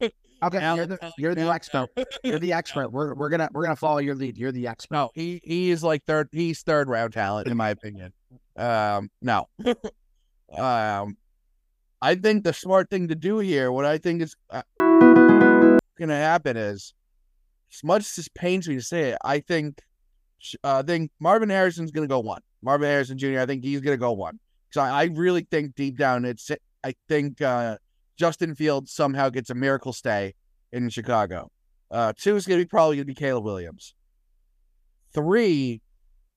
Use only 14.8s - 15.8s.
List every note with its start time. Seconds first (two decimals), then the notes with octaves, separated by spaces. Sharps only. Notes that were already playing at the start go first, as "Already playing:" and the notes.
Already playing: E4 F#4
15.01 B3
15.16 B3
15.28 G#3
15.41 B3
15.61 E4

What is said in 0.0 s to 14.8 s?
Okay. Al- you're the you're the expert. You're the expert. We're we're gonna we're gonna follow your lead. You're the expert. No, he he is like third. He's third round talent in my opinion. Um, no. um, I think the smart thing to do here, what I think is uh,